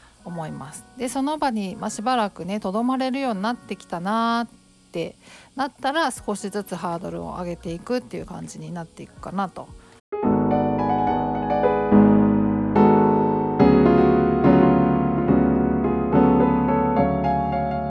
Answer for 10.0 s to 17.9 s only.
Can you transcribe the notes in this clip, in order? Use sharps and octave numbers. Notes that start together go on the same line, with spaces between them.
G#4
G#1 G#2 G#3 B3 F#4 A4
D5 F#5
G#5 B5
F#5
G#5
G#1 G#2 G#3 B3 F#5 A5
F#5
G#5
D5 F#5
G#4 B4
G#1 G#2 G#3 B3
G#1 G#2 G#3 B3 F#4 A4
D2 C#3 F#3 B3 G#4
F#4
F4
F#4
D2 C#3 F#3 B3 F4
F#4
F4
F4
D2 C#3 F#3 B3 F#4
F#4
F4 G#4
D2 C#3 F#3 B3 F#4 A4
G#4 B4
A4 C#5
D2 C#3 F#3 A3 C#5 F5
F5 G#5
C#5 F5
F5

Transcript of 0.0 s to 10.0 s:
思います。でその場にましばらくねとどまれるようになってきたなってなったら少しずつハードルを上げていくっていう感じになっていくかなと